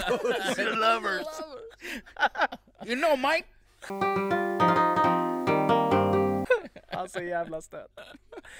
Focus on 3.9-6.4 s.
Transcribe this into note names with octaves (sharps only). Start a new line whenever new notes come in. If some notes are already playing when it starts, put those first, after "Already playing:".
Already playing: G3
G4
G3
F4
F3 D#4
F4
D#4
D#4
F3 C4
D#3 G3
A#3
G2 C4
G4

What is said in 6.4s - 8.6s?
Han så jävla stöt.